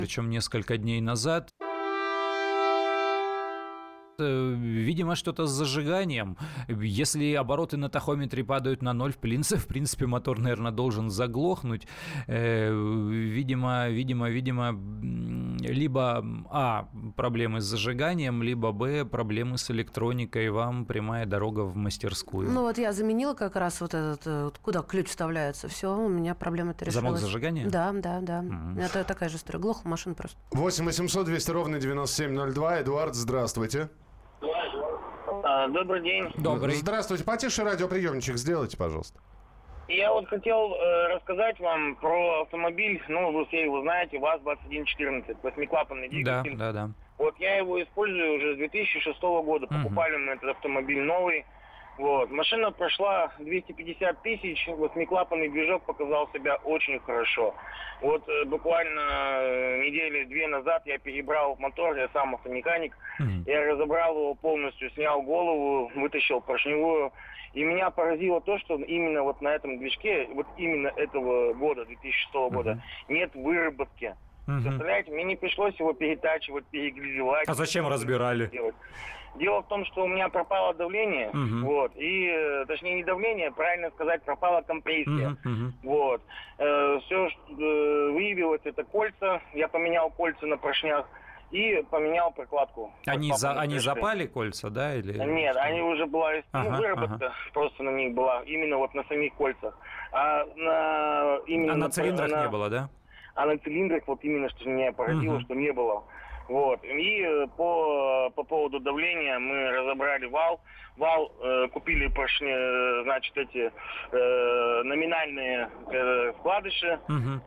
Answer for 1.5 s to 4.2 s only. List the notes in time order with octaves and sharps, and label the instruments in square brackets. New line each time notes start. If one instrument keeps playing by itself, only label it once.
[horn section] E4 G4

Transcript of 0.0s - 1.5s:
причем несколько дней назад.